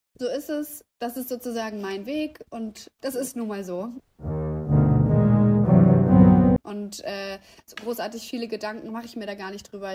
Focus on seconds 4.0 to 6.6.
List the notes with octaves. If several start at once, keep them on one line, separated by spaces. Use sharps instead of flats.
D#2
G1 D2 B2 D#3
A#2 D#3 G#3
G2 C3 E3 F#3 G3
G1 C2 A#2 F#3 B3 C4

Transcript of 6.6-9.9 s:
Und äh, so großartig viele Gedanken mache ich mir da gar nicht drüber.